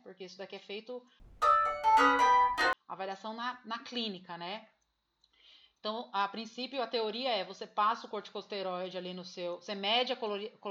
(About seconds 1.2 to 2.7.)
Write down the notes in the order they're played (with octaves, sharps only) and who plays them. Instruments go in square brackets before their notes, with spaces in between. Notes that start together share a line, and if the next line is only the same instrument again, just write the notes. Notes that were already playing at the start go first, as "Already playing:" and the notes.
[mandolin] D5 D#6 E6
F#5
A4
C#4 B4 D#6 F#6
B3 G5 B5
D#4 F4 F#4 C5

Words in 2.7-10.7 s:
avaliação na, na clínica, né? Então, a princípio, a teoria é você passa o corticosteroide ali no seu. Você mede a, colori,